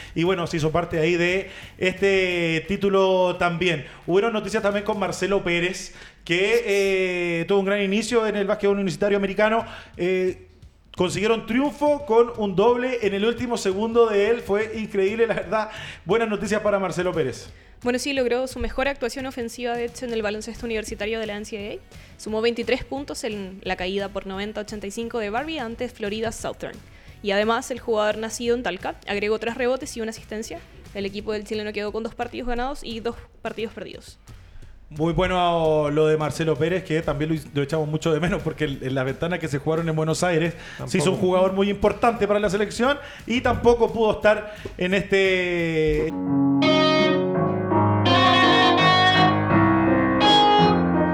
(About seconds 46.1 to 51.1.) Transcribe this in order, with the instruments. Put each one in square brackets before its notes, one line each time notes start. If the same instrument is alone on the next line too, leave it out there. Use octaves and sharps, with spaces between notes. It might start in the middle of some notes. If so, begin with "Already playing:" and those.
Already playing: [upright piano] F#2
C#3
[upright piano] F#3 [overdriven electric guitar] D#4
[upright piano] F#3
G#1
G#2
[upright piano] C4 [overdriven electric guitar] F4
[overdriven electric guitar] F#4
F4
F#4
[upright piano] D#3 [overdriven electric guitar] F4
[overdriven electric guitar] F#4
F4
[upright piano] G#1 [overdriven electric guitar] F#4
[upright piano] G#1
C2
C4
[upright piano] D#3 [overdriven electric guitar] G#4
[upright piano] F2
D#4